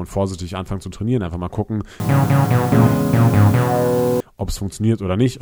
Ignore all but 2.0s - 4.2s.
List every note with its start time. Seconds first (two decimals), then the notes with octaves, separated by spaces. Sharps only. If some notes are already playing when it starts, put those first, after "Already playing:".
Already playing: A#1 G#2 E3 G3
2.09 C#3
2.30 C#3
2.51 B2
2.72 E2 A#2 C#3 G#3
3.13 A#2
3.34 G#2
3.54 B2